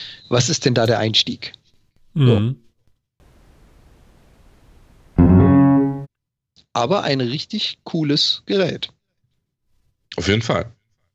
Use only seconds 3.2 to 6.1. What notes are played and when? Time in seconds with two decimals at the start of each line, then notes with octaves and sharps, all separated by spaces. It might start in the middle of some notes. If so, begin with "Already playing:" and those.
5.19 F2
5.29 F#2
5.40 C#3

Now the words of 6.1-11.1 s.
Aber ein richtig cooles Gerät. Auf jeden Fall.